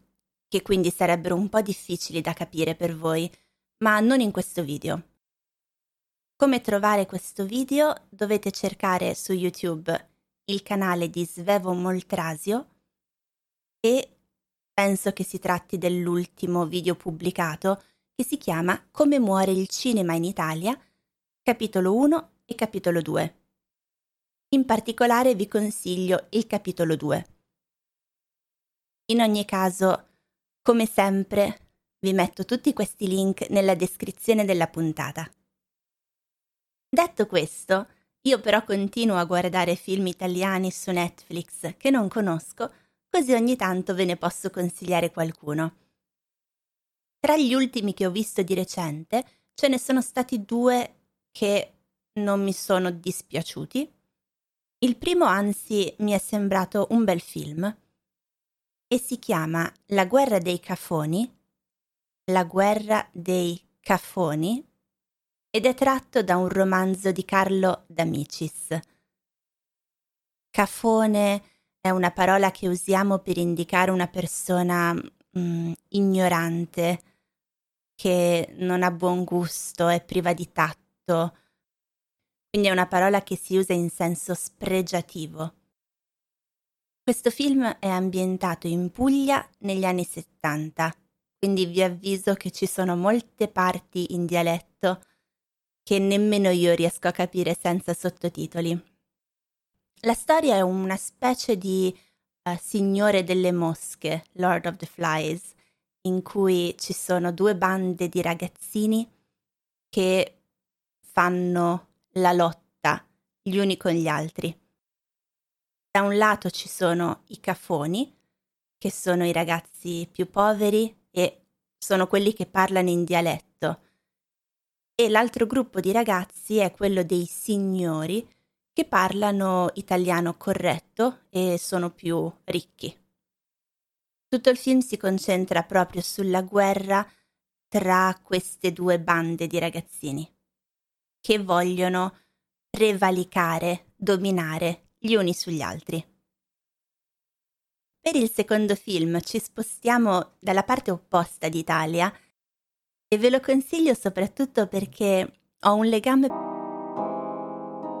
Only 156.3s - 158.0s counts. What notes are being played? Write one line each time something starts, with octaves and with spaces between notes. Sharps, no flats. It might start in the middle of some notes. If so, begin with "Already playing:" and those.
Already playing: E3 G3 B3 D#4
E3 G#3 C4
B3 D#4